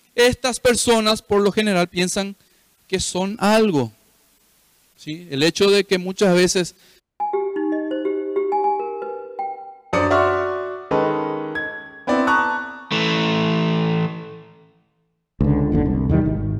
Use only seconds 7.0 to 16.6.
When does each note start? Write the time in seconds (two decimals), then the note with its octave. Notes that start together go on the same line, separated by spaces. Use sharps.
7.20 G#5
7.33 G4
7.56 D#4
7.72 D#5
7.91 C5
8.05 G4
8.36 G4
8.52 G#5
8.64 G#5
8.79 A#4
9.02 B4
9.39 G5
9.93 F#2 D4 C5 D5 D#6 C#7
10.10 F#4 D5 E5 C6 C#6 F6
10.91 D#3 G#3 C#4 A4 B4
11.55 G#6
12.07 B3 C4 E4 D5
12.27 A5 A#5 C#6 D#6 F#6
12.92 E3 A3
15.41 C#2 D3
15.72 F#1 D#2 D3
15.85 C2
16.09 E2 D#3 F3 G3
16.26 G#1